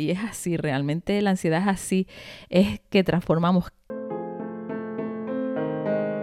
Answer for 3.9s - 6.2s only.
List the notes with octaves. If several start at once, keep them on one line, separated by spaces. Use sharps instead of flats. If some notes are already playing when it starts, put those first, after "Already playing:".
Already playing: A3 C4 C5
F3 G#4
A3
A3
A3
C4
D#3
G#3